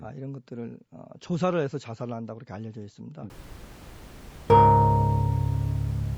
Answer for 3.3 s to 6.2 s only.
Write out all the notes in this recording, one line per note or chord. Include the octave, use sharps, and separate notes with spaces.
C#2 G#2 A#4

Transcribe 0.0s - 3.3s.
아, 이런 것들을 어, 조사를 해서 자살을 한다고 그렇게 알려져 있습니다.